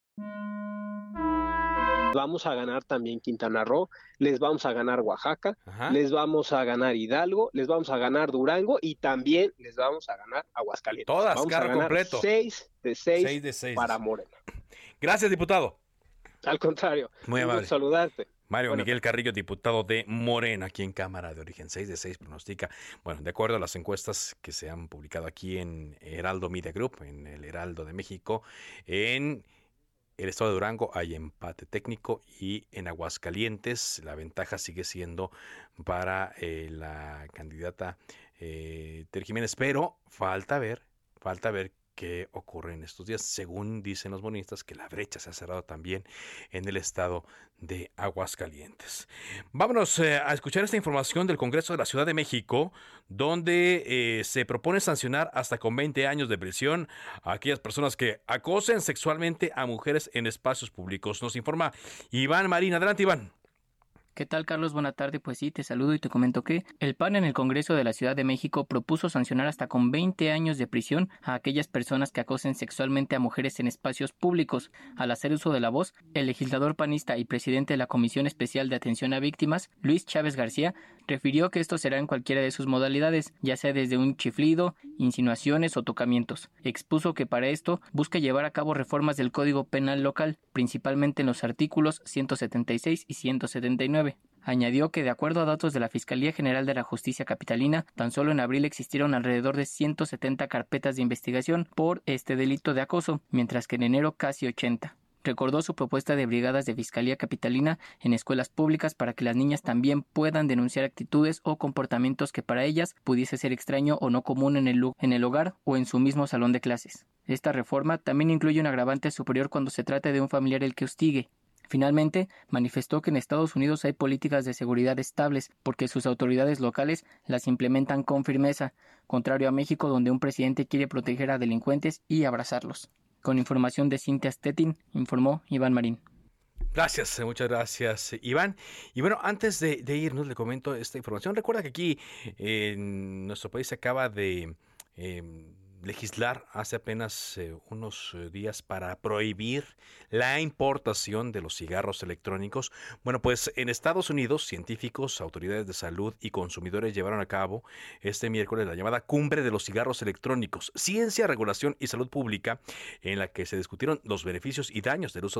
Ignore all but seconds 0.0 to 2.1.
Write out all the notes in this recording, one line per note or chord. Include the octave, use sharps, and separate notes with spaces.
G#3
A#1 D#4 E4
A#3 C5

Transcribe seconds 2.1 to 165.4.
vamos a ganar también Quintana Roo, les vamos a ganar Oaxaca, les vamos a ganar Hidalgo, les vamos a ganar Durango y también les vamos a ganar Aguascalientes. Todas, vamos carro completo. Seis de seis, de seis para Morena. Gracias, diputado. Al contrario, muy amable. saludarte. Mario Miguel Carrillo, diputado de Morena, aquí en Cámara de Origen 6 de 6, pronostica, bueno, de acuerdo a las encuestas que se han publicado aquí en Heraldo Media Group, en el Heraldo de México, en el estado de Durango hay empate técnico y en Aguascalientes la ventaja sigue siendo para eh, la candidata eh, Ter Jiménez, pero falta ver, falta ver que ocurre en estos días, según dicen los monistas, que la brecha se ha cerrado también en el estado de Aguascalientes. Vámonos eh, a escuchar esta información del Congreso de la Ciudad de México, donde eh, se propone sancionar hasta con 20 años de prisión a aquellas personas que acosen sexualmente a mujeres en espacios públicos. Nos informa Iván Marín. Adelante, Iván. ¿Qué tal, Carlos? Buena tarde. Pues sí, te saludo y te comento que el PAN en el Congreso de la Ciudad de México propuso sancionar hasta con 20 años de prisión a aquellas personas que acosen sexualmente a mujeres en espacios públicos. Al hacer uso de la voz, el legislador panista y presidente de la Comisión Especial de Atención a Víctimas, Luis Chávez García, refirió que esto será en cualquiera de sus modalidades, ya sea desde un chiflido, insinuaciones o tocamientos. Expuso que para esto busca llevar a cabo reformas del Código Penal local, principalmente en los artículos 176 y 179. Añadió que, de acuerdo a datos de la Fiscalía General de la Justicia Capitalina, tan solo en abril existieron alrededor de 170 carpetas de investigación por este delito de acoso, mientras que en enero casi 80. recordó su propuesta de brigadas de Fiscalía Capitalina en escuelas públicas para que las niñas también puedan denunciar actitudes o comportamientos que para ellas pudiese ser extraño o no común en el, en el hogar o en su mismo salón de clases. Esta reforma también incluye un agravante superior cuando se trate de un familiar el que hostigue, Finalmente, manifestó que en Estados Unidos hay políticas de seguridad estables porque sus autoridades locales las implementan con firmeza, contrario a México donde un presidente quiere proteger a delincuentes y abrazarlos. Con información de Cintia Stettin, informó Iván Marín. Gracias, muchas gracias, Iván. Y bueno, antes de, irnos, le comento esta información. Recuerda que aquí en nuestro país se acaba de em, legislar hace apenas eh, unos eh, días para prohibir la importación de los cigarros electrónicos. Bueno, pues en Estados Unidos, científicos, autoridades de salud y consumidores llevaron a cabo este miércoles la llamada Cumbre de los Cigarros Electrónicos, Ciencia, Regulación y Salud Pública, en la que se discutieron los beneficios y daños del uso